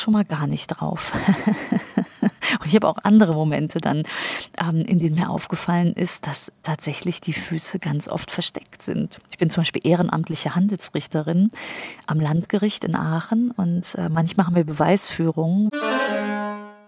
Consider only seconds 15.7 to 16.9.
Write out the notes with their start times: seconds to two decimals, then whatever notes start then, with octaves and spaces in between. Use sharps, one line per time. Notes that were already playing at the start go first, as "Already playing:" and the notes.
15.73 D4
15.82 A3
15.91 C4
15.99 C#4
16.08 G#3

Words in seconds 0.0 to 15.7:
schon mal gar nicht drauf. Und ich habe auch andere Momente dann, ähm, in denen mir aufgefallen ist, dass tatsächlich die Füße ganz oft versteckt sind. Ich bin zum Beispiel ehrenamtliche Handelsrichterin am Landgericht in Aachen und äh, manchmal haben wir Beweisführungen,